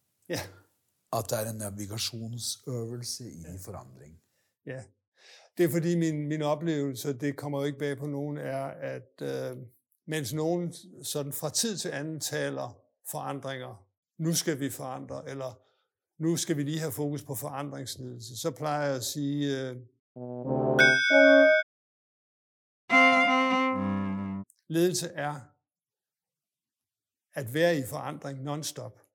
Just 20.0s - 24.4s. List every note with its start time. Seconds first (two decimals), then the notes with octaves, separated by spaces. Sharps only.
20.16 B2
20.45 D2 C3
20.79 F#6 G6 C#7
21.11 C#4 D#5
22.91 C4 F5
23.27 C4
23.73 G2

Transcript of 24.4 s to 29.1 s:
ledelse er at være i forandring non-stop.